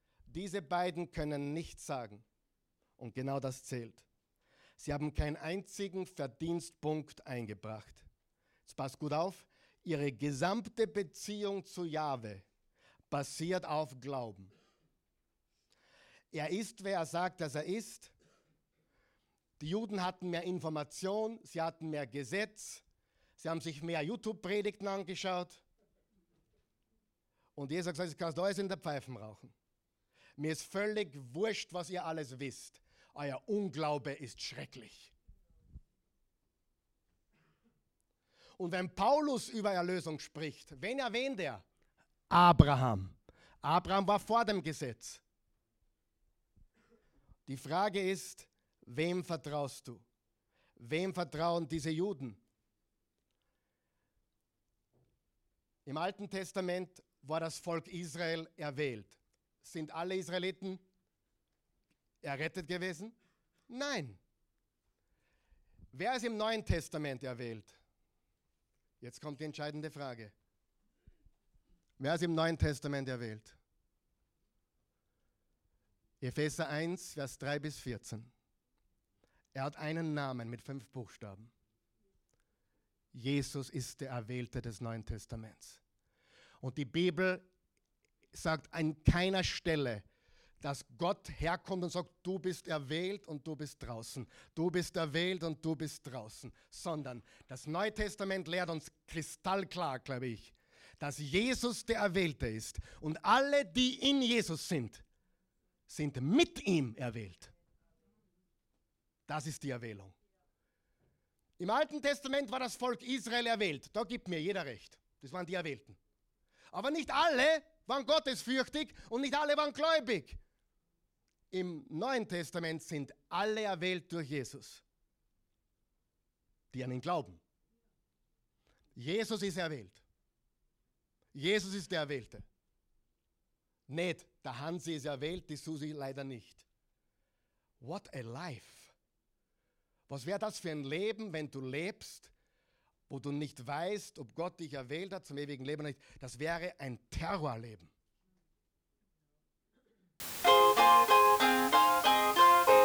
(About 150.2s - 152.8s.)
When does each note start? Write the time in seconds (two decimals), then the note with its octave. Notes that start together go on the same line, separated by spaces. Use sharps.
150.44 F4 G#4 C5
150.77 A#3 F4 C5 G#5
151.08 G#4 C5 G#5
151.40 C4 G#4 F5 G#5
151.72 D#4 C5 F5 G#5
152.04 C4 G#4 D#5
152.36 F4 C5 F5
152.67 C4 D#4 G#4 C5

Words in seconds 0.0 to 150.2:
Diese beiden können nichts sagen. Und genau das zählt. Sie haben keinen einzigen Verdienstpunkt eingebracht. Jetzt passt gut auf, ihre gesamte Beziehung zu Jahwe basiert auf Glauben. Er ist, wer er sagt, dass er ist. Die Juden hatten mehr Information, sie hatten mehr Gesetz, sie haben sich mehr YouTube-Predigten angeschaut. Und Jesus hat gesagt, ich kann alles in der Pfeifen rauchen. Mir ist völlig wurscht, was ihr alles wisst euer Unglaube ist schrecklich. Und wenn Paulus über Erlösung spricht, wen erwähnt er? Abraham. Abraham war vor dem Gesetz. Die Frage ist, wem vertraust du? Wem vertrauen diese Juden? Im Alten Testament war das Volk Israel erwählt. Sind alle Israeliten errettet gewesen? Nein. Wer ist im Neuen Testament erwählt? Jetzt kommt die entscheidende Frage. Wer ist im Neuen Testament erwählt? Epheser 1, Vers 3 bis 14. Er hat einen Namen mit fünf Buchstaben. Jesus ist der Erwählte des Neuen Testaments. Und die Bibel sagt an keiner Stelle, dass Gott herkommt und sagt, du bist erwählt und du bist draußen. Du bist erwählt und du bist draußen. Sondern das Neue Testament lehrt uns kristallklar, glaube ich, dass Jesus der Erwählte ist. Und alle, die in Jesus sind, sind mit ihm erwählt. Das ist die Erwählung. Im Alten Testament war das Volk Israel erwählt. Da gibt mir jeder recht. Das waren die Erwählten. Aber nicht alle waren gottesfürchtig und nicht alle waren gläubig. Im Neuen Testament sind alle erwählt durch Jesus, die an ihn glauben. Jesus ist erwählt. Jesus ist der Erwählte. Nicht, der Hansi ist erwählt, die Susi leider nicht. What a life. Was wäre das für ein Leben, wenn du lebst, wo du nicht weißt, ob Gott dich erwählt hat zum ewigen Leben oder nicht? Das wäre ein Terrorleben.